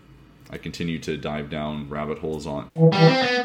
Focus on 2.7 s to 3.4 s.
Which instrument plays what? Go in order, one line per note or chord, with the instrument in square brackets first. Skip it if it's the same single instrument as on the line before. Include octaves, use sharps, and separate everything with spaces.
[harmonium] E3
[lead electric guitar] G3
[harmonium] E3
[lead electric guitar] C4
B3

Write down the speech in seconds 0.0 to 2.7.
I continue to dive down rabbit holes on